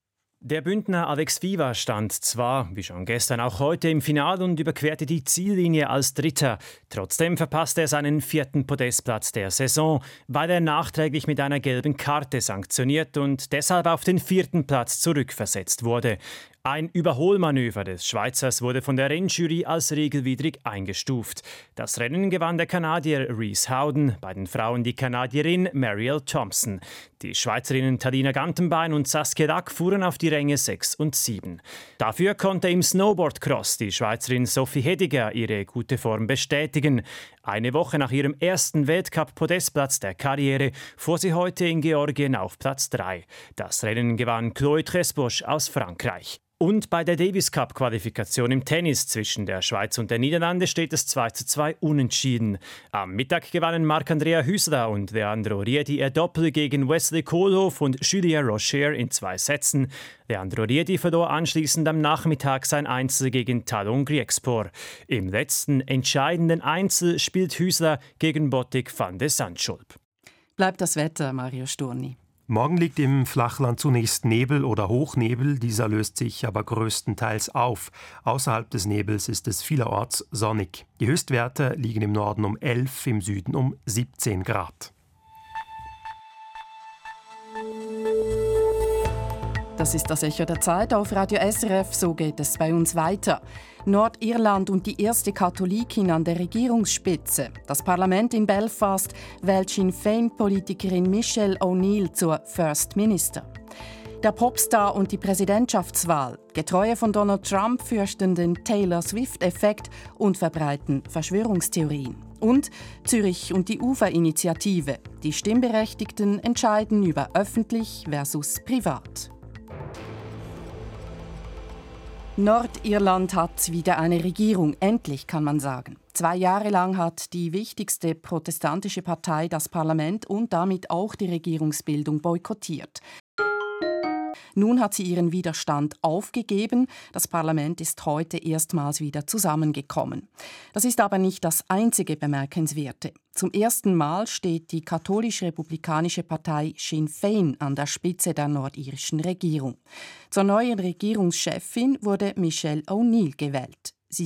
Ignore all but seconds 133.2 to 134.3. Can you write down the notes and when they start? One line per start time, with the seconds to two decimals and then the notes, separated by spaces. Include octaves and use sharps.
133.38 G#4 F6
133.61 C6
133.81 F4 D#5
134.03 D#4 F#5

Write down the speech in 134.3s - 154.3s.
Nun hat sie ihren Widerstand aufgegeben. Das Parlament ist heute erstmals wieder zusammengekommen. Das ist aber nicht das einzige Bemerkenswerte. Zum ersten Mal steht die katholisch-republikanische Partei Sinn Féin an der Spitze der nordirischen Regierung. Zur neuen Regierungschefin wurde Michelle O'Neill gewählt. Sie